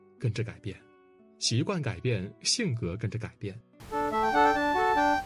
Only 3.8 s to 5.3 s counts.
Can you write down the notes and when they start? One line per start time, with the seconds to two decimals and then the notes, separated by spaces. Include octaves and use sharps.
3.91 D4 A4
4.12 A3 E5
4.23 G5
4.33 D4 A4 F#5
4.44 G5
4.55 D4 A5
4.75 F#4 A4
4.96 D4 G5